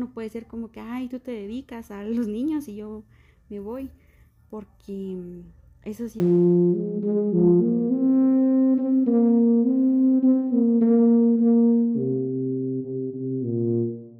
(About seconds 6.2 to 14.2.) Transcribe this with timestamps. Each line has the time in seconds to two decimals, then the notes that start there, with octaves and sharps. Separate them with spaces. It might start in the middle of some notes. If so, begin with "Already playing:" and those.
Already playing: F3
6.75 G#3
7.03 G#3
7.32 F3
7.61 A#3
7.90 C4
8.78 C4
9.06 A#3
9.65 C4
10.23 C4
10.52 A#3
10.81 A#3
11.39 A#3
11.97 C3
12.84 C3
13.13 C3
13.43 A#2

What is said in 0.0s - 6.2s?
no puede ser como que, ay, tú te dedicas a los niños y yo me voy, porque eso sí